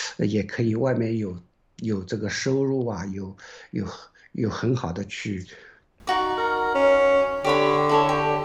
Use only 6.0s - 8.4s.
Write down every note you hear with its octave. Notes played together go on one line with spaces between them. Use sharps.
D#4 F#4 D5
A#4
C#4
D3 G4 C#5 B5
E4 A4 C#5
G4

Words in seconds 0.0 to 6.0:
也可以外面有有这个收入啊，有有有很好的去